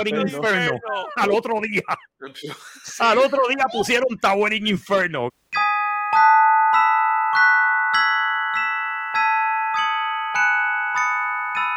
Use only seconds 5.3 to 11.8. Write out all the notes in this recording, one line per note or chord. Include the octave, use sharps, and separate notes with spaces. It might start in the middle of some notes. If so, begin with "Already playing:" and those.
G#5 D#6 G#6 B6 D#7
A5 D#6 F#6 B6
B5 E6 B6 E7
C#6 F#6 B6
E6 G#6 B6 F#7
E6 B6 E7
A5 E6 G#6 B6 D#7
D#6 G#6 C#7 F#7
G#5 B5 F#6 C#7 E7
B5 D#6 A6 C#7
B5 E6 A6 D#7